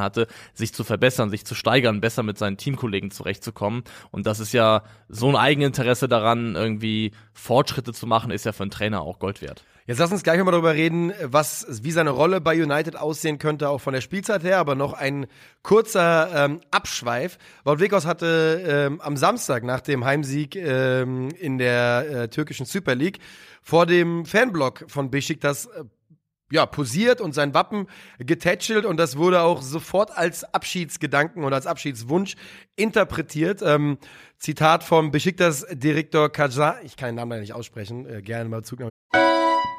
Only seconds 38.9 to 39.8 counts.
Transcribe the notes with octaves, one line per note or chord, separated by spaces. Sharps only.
C4 E4 C#5 F#5 B5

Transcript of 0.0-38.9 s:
hatte, sich zu verbessern, sich zu steigern, besser mit seinen Teamkollegen zurechtzukommen. Und das ist ja so ein Eigeninteresse daran, irgendwie Fortschritte zu machen, ist ja für einen Trainer auch Gold wert. Jetzt lass uns gleich mal darüber reden, was, wie seine Rolle bei United aussehen könnte, auch von der Spielzeit her, aber noch ein kurzer ähm, Abschweif. Wout hatte ähm, am Samstag nach dem Heimsieg ähm, in der äh, türkischen Super League vor dem Fanblock von Besiktas äh, ja, posiert und sein Wappen getätschelt und das wurde auch sofort als Abschiedsgedanken und als Abschiedswunsch interpretiert. Ähm, Zitat vom Besiktas-Direktor Kaja, ich kann den Namen leider nicht aussprechen, äh, gerne mal zugucken,